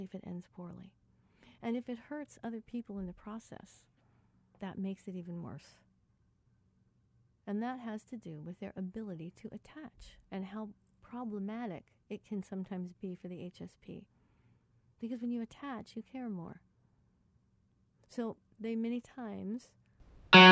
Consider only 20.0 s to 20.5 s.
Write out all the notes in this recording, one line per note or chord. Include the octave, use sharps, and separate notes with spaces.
F#3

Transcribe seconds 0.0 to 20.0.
if it ends poorly. And if it hurts other people in the process, that makes it even worse. And that has to do with their ability to attach and how problematic it can sometimes be for the HSP. Because when you attach, you care more. So they many times